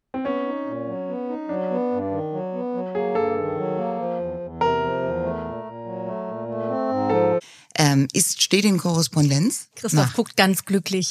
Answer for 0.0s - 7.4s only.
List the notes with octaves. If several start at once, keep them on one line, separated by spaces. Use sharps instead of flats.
C4
B3 C#4
D#4
A#2
F#3
B3
D#4
F#3 D4
B3
G2
D#3
F#3
B3
F#3
A#3 G#4
G2 A4
D#3
F#3
A#3
F3
E2
E2
C3 A#4
F3
E2
A3
A#2
A#2
F#3
A3
A#2
A3
C4
G#2
F3 A4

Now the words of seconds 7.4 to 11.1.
Ähm, ist, steht in Korrespondenz. Christoph nach- guckt ganz glücklich.